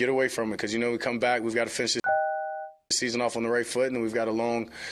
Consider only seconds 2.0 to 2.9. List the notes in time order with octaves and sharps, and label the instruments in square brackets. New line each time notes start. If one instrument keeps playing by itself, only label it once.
[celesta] D#5 G5 F#6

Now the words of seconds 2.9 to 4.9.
season off on the right foot, and we've got a long,